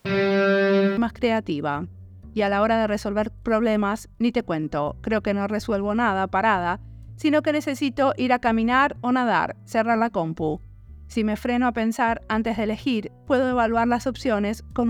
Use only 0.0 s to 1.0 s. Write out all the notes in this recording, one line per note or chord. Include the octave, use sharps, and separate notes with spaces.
G3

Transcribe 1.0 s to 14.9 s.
más creativa. Y a la hora de resolver problemas, ni te cuento, creo que no resuelvo nada parada, sino que necesito ir a caminar o nadar, cerrar la compu. Si me freno a pensar antes de elegir, puedo evaluar las opciones con